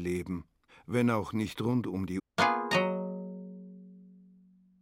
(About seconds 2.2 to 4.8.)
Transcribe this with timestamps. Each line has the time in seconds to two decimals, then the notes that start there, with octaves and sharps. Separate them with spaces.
2.38 A#3 B3 F4 G#4
2.71 F#3 D#5 A#5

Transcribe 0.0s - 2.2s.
leben, wenn auch nicht rund um die